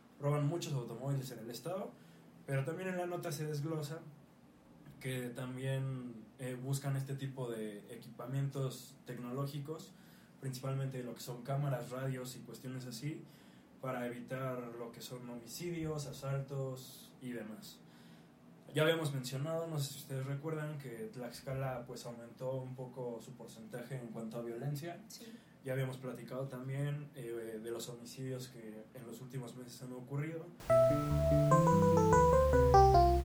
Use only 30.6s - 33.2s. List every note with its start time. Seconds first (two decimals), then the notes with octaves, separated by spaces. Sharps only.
30.70 B2 E5
30.90 D3
31.10 D2
31.31 D3
31.51 E3 C5
31.67 B4
31.72 G2
31.82 B4
31.92 E3 A4
32.12 D2 B4
32.33 D2 C5
32.53 C3 B4
32.74 C2 G4
32.94 C2 F4